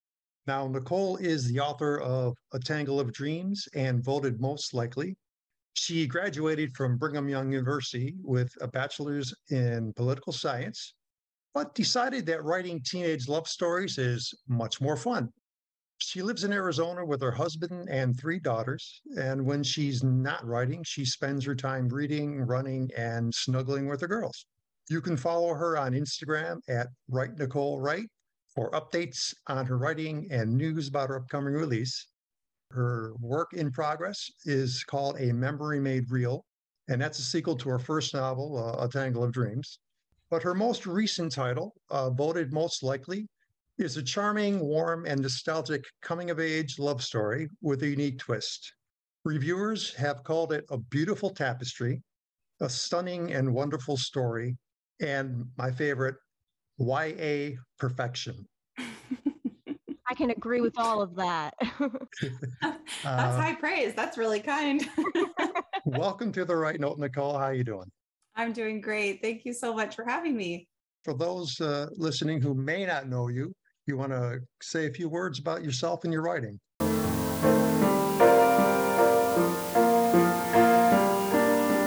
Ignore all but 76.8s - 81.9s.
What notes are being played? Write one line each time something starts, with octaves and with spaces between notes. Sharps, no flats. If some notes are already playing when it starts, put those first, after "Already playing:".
Already playing: F2 D#3 A3 C4
F2
D#3 A3 C4
G3
C4 F4 A#4 D5
G3
C4 F4 A#4 D5
F3
A#3 F4
F3
A#3 F4
G3
A#3 D4
G3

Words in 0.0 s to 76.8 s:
Now, Nicole is the author of A Tangle of Dreams and voted most likely she graduated from Brigham Young University with a bachelor's in political science, but decided that writing teenage love stories is much more fun. She lives in Arizona with her husband and three daughters. And when she's not writing, she spends her time reading, running, and snuggling with her girls. You can follow her on Instagram at Write Nicole Write for updates on her writing and news about her upcoming release. Her work in progress is called A Memory Made Real, and that's a sequel to her first novel, uh, A Tangle of Dreams. But her most recent title, uh, voted most likely, is a charming, warm, and nostalgic coming of age love story with a unique twist. Reviewers have called it a beautiful tapestry, a stunning and wonderful story, and my favorite, YA perfection. I can agree with all of that. That's uh, high praise. That's really kind. welcome to the right note, Nicole. How are you doing? I'm doing great. Thank you so much for having me. For those uh, listening who may not know you, you want to say a few words about yourself and your writing?